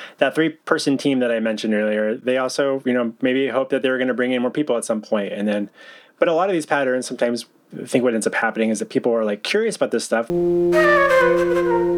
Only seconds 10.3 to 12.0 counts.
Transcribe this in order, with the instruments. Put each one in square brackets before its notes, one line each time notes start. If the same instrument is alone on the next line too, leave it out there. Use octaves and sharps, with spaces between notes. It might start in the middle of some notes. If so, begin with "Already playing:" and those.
Already playing: [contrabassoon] F3
[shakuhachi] D#5
D5
C#5
C5
[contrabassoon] F3 [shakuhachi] B4
[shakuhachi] C5
B4
C5
B4
A#4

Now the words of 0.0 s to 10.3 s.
that three person team that I mentioned earlier. They also, you know, maybe hope that they were going to bring in more people at some point, and then, but a lot of these patterns sometimes. I think what ends up happening is that people are like curious about this stuff.